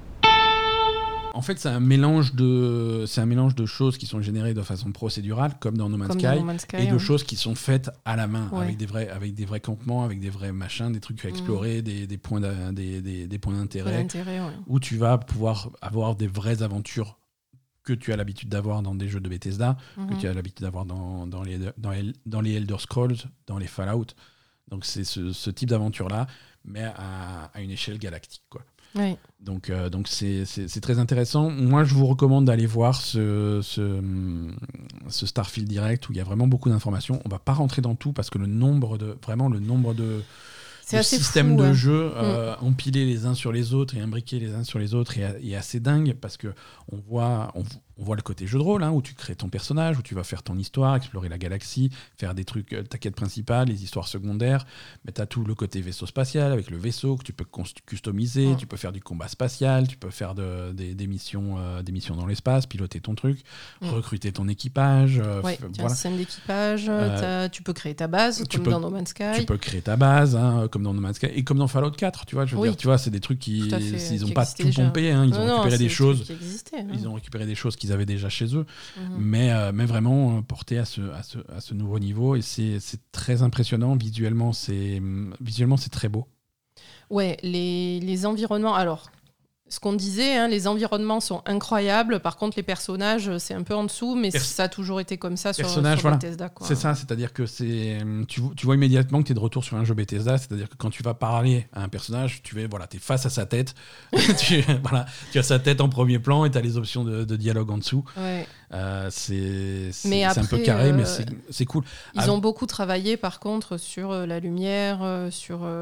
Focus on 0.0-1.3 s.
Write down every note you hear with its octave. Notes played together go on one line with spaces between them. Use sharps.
A4